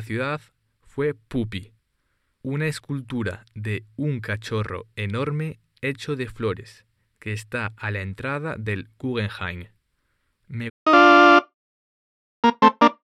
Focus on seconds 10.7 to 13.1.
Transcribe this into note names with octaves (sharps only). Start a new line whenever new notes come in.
D#4
D4 F4
A#3
A3 C4
A#3 D4